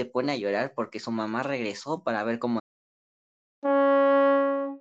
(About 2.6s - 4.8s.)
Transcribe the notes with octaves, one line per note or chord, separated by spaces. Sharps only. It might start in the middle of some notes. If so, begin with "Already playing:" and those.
C#4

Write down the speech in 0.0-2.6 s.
pone a llorar porque su mamá regresó para ver cómo